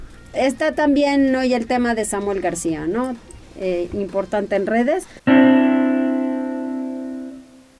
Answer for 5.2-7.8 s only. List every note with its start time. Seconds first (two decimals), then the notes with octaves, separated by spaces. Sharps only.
5.27 C4 D4 E4